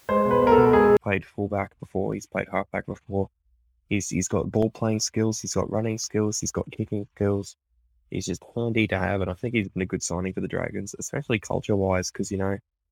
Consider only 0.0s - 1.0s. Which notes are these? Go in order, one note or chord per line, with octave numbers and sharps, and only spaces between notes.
G#3 C5
B2
B4
B3
A#4
A4
B2
G#3 G#4